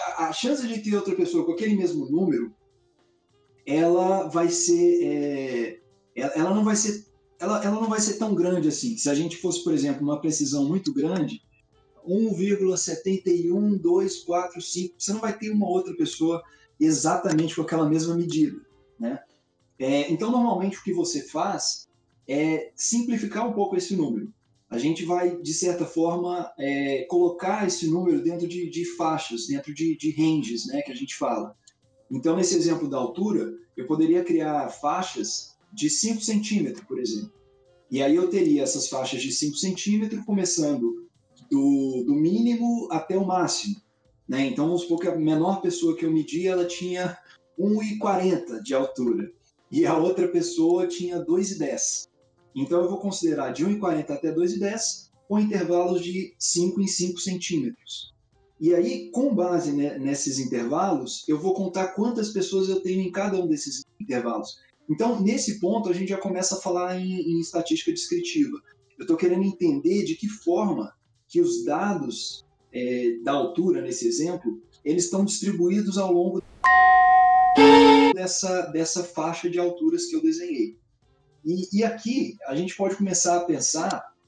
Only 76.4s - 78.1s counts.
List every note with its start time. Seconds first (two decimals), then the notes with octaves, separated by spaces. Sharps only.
76.64 F#5 C6 A#6
77.57 C#4 A4 A#4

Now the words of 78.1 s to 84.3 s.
dessa, dessa faixa de alturas que eu desenhei. E, e aqui a gente pode começar a pensar